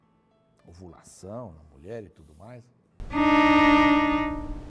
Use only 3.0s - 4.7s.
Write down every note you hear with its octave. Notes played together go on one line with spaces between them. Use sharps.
D4 D#4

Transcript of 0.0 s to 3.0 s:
Ovulação na mulher e tudo mais.